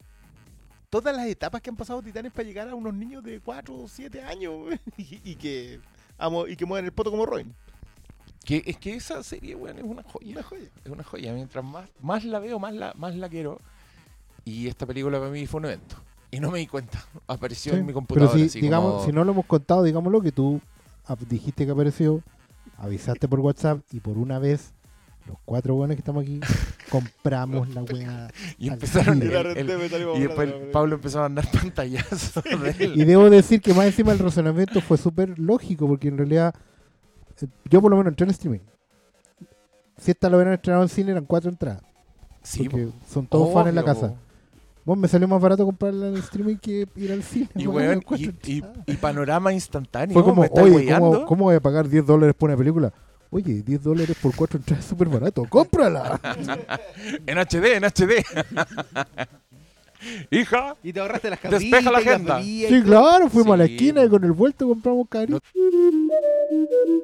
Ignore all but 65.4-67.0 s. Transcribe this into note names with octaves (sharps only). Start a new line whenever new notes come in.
F#4
F4
D#4
D#5
D5
D#4
B4
E4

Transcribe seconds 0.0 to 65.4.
Todas las etapas que han pasado Titanes para llegar a unos niños de 4 o 7 años y, y que amo, y que mueven el poto como Robin. Que, es que esa serie, weón, es una joya. Una joya. Es una joya. Mientras más, más la veo, más la, más la quiero. Y esta película para mí fue un evento. Y no me di cuenta. Apareció Sí, en mi computadora. Pero si, así digamos, como- si no lo hemos contado, digámoslo que tú dijiste que apareció, avisaste por WhatsApp y por una vez los cuatro buenos que estamos aquí compramos la weá. Y empezaron. tiro. el- el- y después el Pablo empezó a mandar pantallazos de él. Y debo decir que más encima el razonamiento fue súper lógico, porque en realidad eh, yo por lo menos entré en streaming. Si esta lo hubieran estrenado en cine eran cuatro entradas, Sí, porque po. son todos fans en la casa. Bueno, me salió más barato comprarla en streaming que ir al cine. Y, weón, y, y- panorama instantáneo. Fue como, ¿me estás oye? ¿cómo, ¿cómo voy a pagar 10 dólares por una película? Oye, 10 dólares por cuatro entradas es súper barato. ¡Cómprala! En HD, en HD. Hija, Y te ahorraste las Despeja cabritas, la y agenda. sí, todo. claro, fuimos a la esquina y con el vuelto compramos no carito.